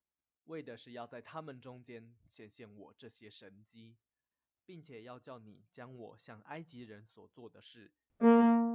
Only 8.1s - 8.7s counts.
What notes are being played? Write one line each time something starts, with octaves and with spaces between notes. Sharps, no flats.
A#3